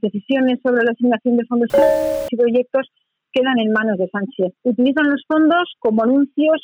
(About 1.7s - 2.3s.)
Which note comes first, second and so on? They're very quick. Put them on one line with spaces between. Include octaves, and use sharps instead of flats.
C#5 D#4 D#5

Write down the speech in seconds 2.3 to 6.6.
y proyectos quedan en manos de Sánchez. Utilizan los fondos como anuncios